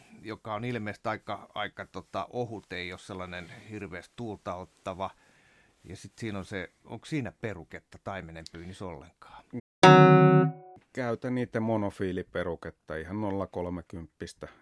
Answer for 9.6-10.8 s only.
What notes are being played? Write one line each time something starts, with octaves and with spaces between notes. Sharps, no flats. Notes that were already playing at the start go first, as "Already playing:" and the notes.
D3 D#3 F#3 C4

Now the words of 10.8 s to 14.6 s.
Käytän niitä monofiiliperuketta ihan 0,30.